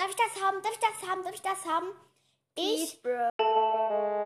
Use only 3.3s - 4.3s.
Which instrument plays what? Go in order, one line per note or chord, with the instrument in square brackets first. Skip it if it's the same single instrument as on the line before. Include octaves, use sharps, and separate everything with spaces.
[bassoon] A3 [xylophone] A4 A5
[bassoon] A3
A3
G#3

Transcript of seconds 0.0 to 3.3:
darf ich das haben, darf ich das haben, darf ich das haben? Ich,